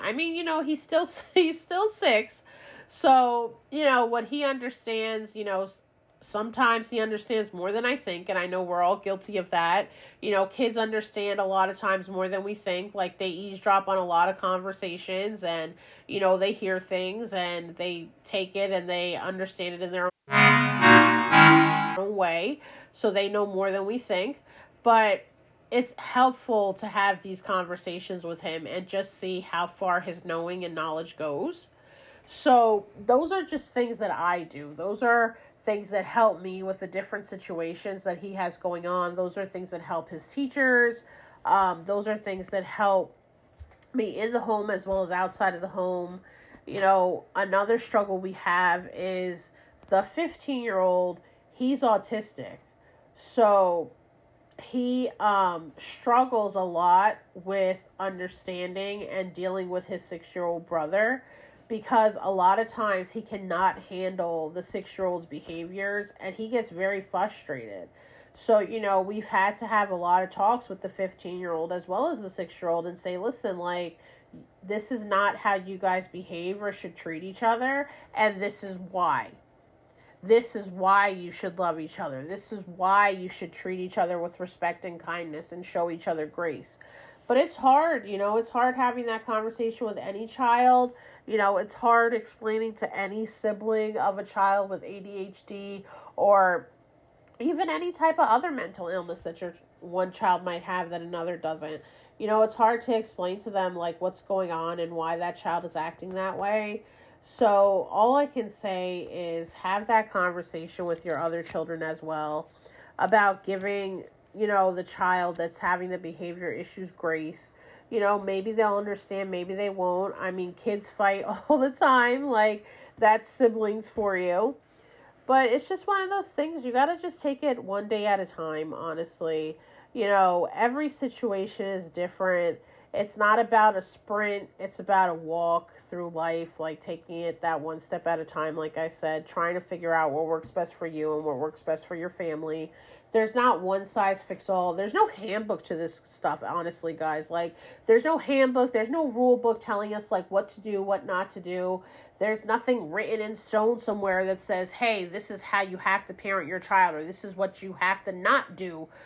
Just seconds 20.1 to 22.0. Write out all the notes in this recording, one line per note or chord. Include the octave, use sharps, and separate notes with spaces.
C#3 G#3 B3
A#2 A#3 D#4 F#4
D#3 G#3 C#4 E4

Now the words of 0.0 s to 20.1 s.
I mean, you know, he's still he's still 6, so, you know, what he understands, you know, sometimes he understands more than I think, and I know we're all guilty of that. You know, kids understand a lot of times more than we think. Like, they eavesdrop on a lot of conversations, and, you know, they hear things and they take it and they understand it in their